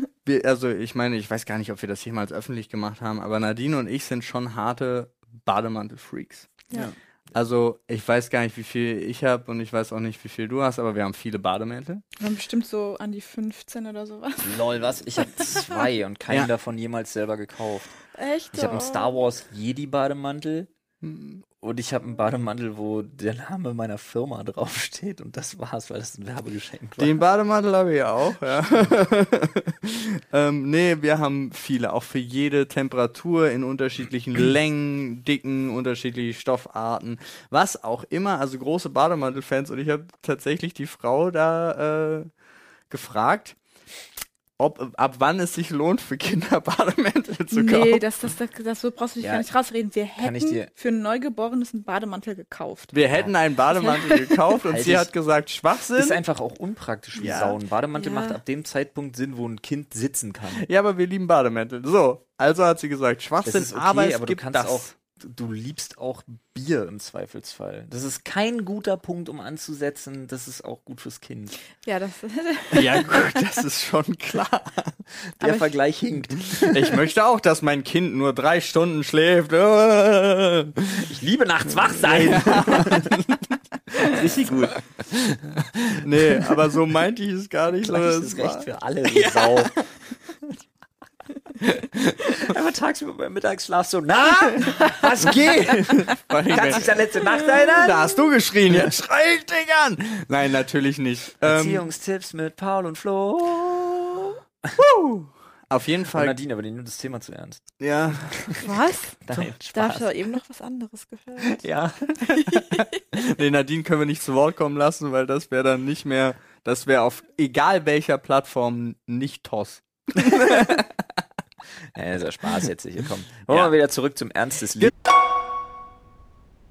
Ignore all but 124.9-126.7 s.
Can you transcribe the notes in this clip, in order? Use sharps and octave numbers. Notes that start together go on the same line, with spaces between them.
B3 F5 C#6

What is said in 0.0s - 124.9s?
wir, also ich meine, ich weiß gar nicht, ob wir das jemals öffentlich gemacht haben, aber Nadine und ich sind schon harte Bademantel-Freaks. Ja. Also ich weiß gar nicht, wie viel ich habe und ich weiß auch nicht, wie viel du hast, aber wir haben viele Bademäntel. Wir haben bestimmt so an die 15 oder sowas. Lol, was? Ich habe zwei und keinen Ja. davon jemals selber gekauft. Echt? Ich habe einen. Star Wars Jedi Bademantel und ich habe einen Bademantel, wo der Name meiner Firma draufsteht und das war's, weil das ein Werbegeschenk war. Den Bademantel habe ich auch, ja. ähm, nee, wir haben viele, auch für jede Temperatur in unterschiedlichen Längen, Dicken, unterschiedliche Stoffarten, was auch immer, also große Bademantelfans und ich habe tatsächlich die Frau da äh, gefragt, ob ab wann es sich lohnt, für Kinder Bademäntel zu kaufen. Nee, das, das, das, das, so brauchst du dich Ja, gar nicht rausreden. Wir hätten dir- für ein Neugeborenes einen Bademantel gekauft. Wir hätten einen Bademantel gekauft und Halt sie hat gesagt, Schwachsinn. ist einfach auch unpraktisch wie Ja. Sau. Ein Bademantel Ja. macht ab dem Zeitpunkt Sinn, wo ein Kind sitzen kann. Ja, aber wir lieben Bademäntel. So, also hat sie gesagt, Das Schwachsinn, ist okay, aber es aber du gibt kannst das. auch, du liebst auch Bier im Zweifelsfall. Das ist kein guter Punkt, um anzusetzen. Das ist auch gut fürs Kind. Ja, das. Ja gut, das ist schon klar. Der Aber ich- Vergleich hinkt. Ich möchte auch, dass mein Kind nur drei Stunden schläft. Ich liebe nachts wach sein. Richtig gut. Nee, aber so meinte ich es gar nicht. sondern Gleiches es war- Recht für alle, du Sau. Einfach tagsüber beim Mittagsschlaf so, na, was geht? Kannst du dich an letzte Nacht erinnern? Da hast du geschrien, jetzt schrei ich dich an. Nein, natürlich nicht. Ähm, Erziehungstipps mit Paul und Flo. auf jeden Und Fall, Nadine, aber die nimmt das Thema zu ernst. ja. Was? Nein, Da hab ich Spaß. doch eben noch was anderes gehört. Ja. Nee, Nadine können wir nicht zu Wort kommen lassen, weil das wäre dann nicht mehr, das wäre auf egal welcher Plattform nicht Toss. Ja, ist ja Spaß jetzt hier, komm. Wollen Ja. wir wieder zurück zum Ernst des Lebens.